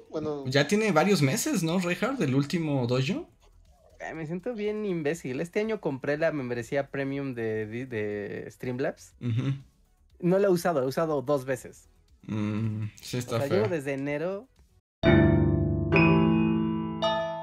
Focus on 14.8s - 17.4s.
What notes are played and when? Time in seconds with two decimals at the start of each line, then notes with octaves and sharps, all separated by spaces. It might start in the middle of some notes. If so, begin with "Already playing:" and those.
15.03 F1 D2 G2 A#2 E4 F4 E5
15.92 E3 A3 G4 C#5 D#7
17.02 E5 A5 D#6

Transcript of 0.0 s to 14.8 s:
Bueno, ya tiene varios meses, ¿no, Reinhardt? Del último dojo. Ay, me siento bien imbécil. Este año compré la membresía premium de, de, de Streamlabs. No la he usado, la he usado dos veces. Mm, sí, O está sea, feo. llevo desde enero